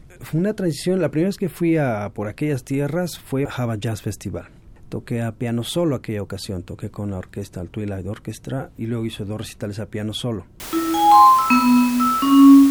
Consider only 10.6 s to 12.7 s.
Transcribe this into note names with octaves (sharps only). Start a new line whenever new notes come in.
E4
G#5
C6
E6
B3
E6
C#4